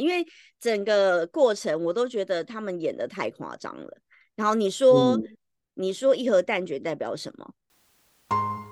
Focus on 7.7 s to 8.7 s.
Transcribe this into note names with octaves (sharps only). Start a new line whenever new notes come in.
G#2 A#5 C6